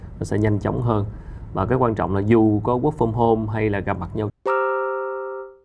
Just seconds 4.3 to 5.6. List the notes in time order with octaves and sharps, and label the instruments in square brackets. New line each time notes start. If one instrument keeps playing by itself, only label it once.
[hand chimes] G4 C5 A#5 D6 E6 F6